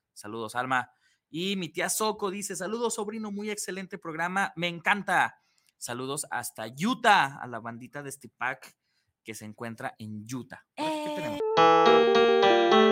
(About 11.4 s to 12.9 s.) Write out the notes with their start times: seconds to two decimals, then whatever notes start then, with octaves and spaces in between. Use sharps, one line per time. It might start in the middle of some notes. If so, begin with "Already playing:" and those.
Already playing: A4
11.57 E3
11.86 A#3 G4
12.07 G4
12.15 A#3
12.28 G4
12.43 G3
12.50 F4
12.71 A3 G4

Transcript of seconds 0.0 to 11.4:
Saludos, Alma. Y mi tía Soco dice, saludos, sobrino, muy excelente programa, me encanta. Saludos hasta Utah, a la bandita de Stipac que se encuentra en Utah. ¿Qué tenemos?